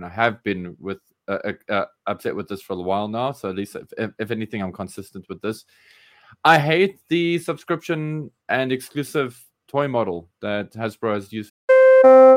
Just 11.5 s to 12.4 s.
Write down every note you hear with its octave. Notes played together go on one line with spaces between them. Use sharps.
C5
C4